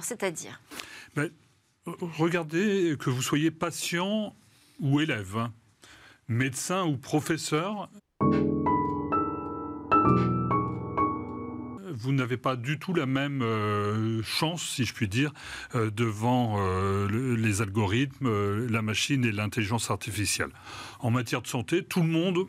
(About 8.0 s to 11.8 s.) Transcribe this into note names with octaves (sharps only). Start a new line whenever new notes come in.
E2 D3 G#3 C#6
B5
E6
E6
E2 B2 F#3 D6
C#6
C#6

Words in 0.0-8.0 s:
c'est-à-dire? Ben, Regardez que vous soyez patient ou élève. Hein médecin ou professeur,